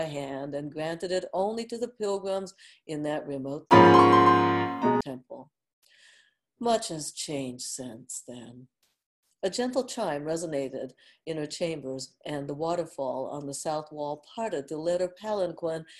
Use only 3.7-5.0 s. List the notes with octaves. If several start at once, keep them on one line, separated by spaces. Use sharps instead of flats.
G#2 F3 A#3 C#4 F4 B5
B5
C6
C#6
C6
C6
B2 G#3 A#5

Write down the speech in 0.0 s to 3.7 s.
hand and granted it only to the pilgrims in that remote